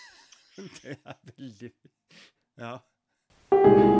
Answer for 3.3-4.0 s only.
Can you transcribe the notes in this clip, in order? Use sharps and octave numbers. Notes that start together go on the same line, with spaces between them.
G4
C2 A#2 G#3 D#4 G#4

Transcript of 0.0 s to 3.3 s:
Det er veldig Ja.